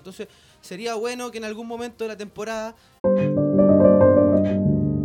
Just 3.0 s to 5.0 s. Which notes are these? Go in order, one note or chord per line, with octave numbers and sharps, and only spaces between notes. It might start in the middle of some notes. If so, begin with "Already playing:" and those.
G3 C5
D3
D3 D5
G3
D5
G2 D#5
C5
G3 D5
G2 C5
G2 D5
G3 D#5
G3
D2
D3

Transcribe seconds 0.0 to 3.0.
Entonces sería bueno que en algún momento de la temporada